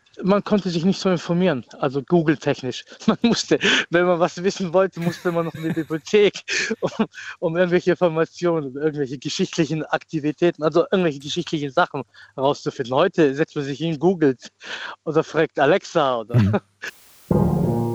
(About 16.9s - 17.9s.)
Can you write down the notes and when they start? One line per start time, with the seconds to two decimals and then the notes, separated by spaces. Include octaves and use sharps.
17.30 D1 F3
17.63 A#2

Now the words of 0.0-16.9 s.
man konnte sich nicht so informieren, also Google-technisch. Man musste, wenn man was wissen wollte, musste man noch in die Bibliothek, um, um irgendwelche Informationen, irgendwelche geschichtlichen Aktivitäten, also irgendwelche geschichtlichen Sachen herauszufinden. Heute setzt man sich hin, googelt oder fragt Alexa oder